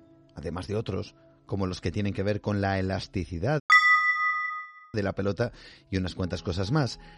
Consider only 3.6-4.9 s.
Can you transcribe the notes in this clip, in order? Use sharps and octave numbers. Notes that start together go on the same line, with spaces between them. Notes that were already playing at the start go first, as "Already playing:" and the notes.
D#6 B6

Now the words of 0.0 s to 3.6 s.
además de otros, como los que tienen que ver con la elasticidad